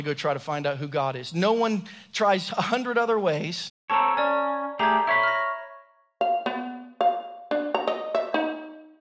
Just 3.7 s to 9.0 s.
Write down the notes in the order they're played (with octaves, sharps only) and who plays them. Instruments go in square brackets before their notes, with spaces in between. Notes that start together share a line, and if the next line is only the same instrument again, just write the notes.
[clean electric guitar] C4 A4 C#5 [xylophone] A5 A#5
[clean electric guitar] C#4 [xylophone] D5 G#5
[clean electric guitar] A3 G4 G#4 [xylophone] A#5 G#6
[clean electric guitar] E4 C#5 B5 [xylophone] E5
[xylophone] F6 A#6
[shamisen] F5
B3
F5
D4
A#5
D#5
E5
D#4